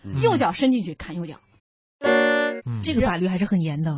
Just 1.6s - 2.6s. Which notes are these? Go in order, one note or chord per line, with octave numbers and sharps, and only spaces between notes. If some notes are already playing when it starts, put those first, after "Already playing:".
A#3 D4 F#4 C#5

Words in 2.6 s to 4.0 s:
这个法律还是很严的。